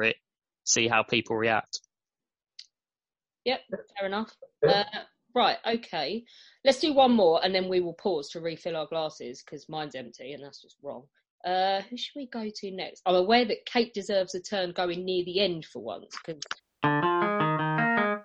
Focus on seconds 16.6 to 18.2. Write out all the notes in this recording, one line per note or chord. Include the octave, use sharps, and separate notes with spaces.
D3
F3
G#3
D#3
D#3
A#3
G#3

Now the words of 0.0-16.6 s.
it. See how people react. Yep, fair enough. Uh, right, okay. Let's do one more, and then we will pause to refill our glasses because mine's empty, and that's just wrong. Uh, who should we go to next? I'm aware that Kate deserves a turn going near the end for once because